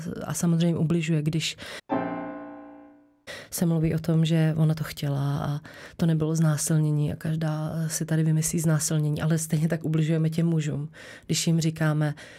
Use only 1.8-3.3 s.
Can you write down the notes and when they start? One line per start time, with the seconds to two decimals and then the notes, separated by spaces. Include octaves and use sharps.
1.89 A#1 C4 E5 G5 A5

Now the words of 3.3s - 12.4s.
se mluví o tom, že ona to chtěla a to nebylo znásilnění a každá si tady vymyslí znásilnění, ale stejně tak ubližujeme těm mužům. Když jim říkáme,